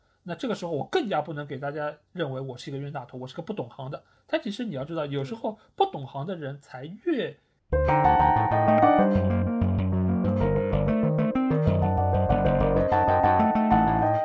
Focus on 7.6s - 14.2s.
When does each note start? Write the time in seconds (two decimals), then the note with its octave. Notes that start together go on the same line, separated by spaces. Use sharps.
7.72 D2 C5
7.88 D3 G5 A#5
8.04 D2 F#5 A5
8.19 D2 G5 A#5
8.36 A2
8.51 A2 D#5 G5
8.67 A3 D#5 G5
8.82 D4 D5 F#5
8.98 G3 C5
9.15 F#2
9.30 A#3
9.46 A#3
9.61 F#2
9.78 F#2
9.92 F#3
10.09 A#3
10.24 G2 C5
10.40 G1 A#4
10.55 G2 C5
10.71 G1 A#4 D5
10.88 A3 C5
11.03 D#3 C5
11.18 A3 C5
11.35 C4
11.50 D#3 A#4 D5
11.66 F#2 C5 D#5
11.82 F#2 F#5 A5
11.97 F#2 D5 F#5
12.13 F#2 C5 D#5
12.29 F#1 D5 F#5
12.45 F#1 C5 D#5
12.60 F#1 A#4 D5
12.76 F#2 C5 D#5
12.92 F#2 F#5 A5
13.07 F#2 D#5 G5
13.23 F#2 F#5 A5
13.39 A3
13.55 A3
13.71 A1 F#5 A5
13.87 A2
14.02 D#5 G5